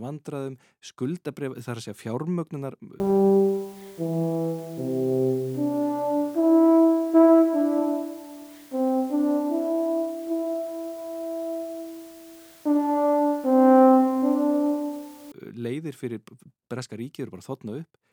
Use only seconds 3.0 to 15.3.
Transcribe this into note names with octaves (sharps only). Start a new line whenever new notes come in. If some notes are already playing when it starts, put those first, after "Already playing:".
Already playing: G3
E3
C3
D4
E4
E4
D4
C4
D4
E4
E4
D4
C4
D4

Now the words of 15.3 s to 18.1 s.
leiðir fyrir breska ríki eru bara þotna upp,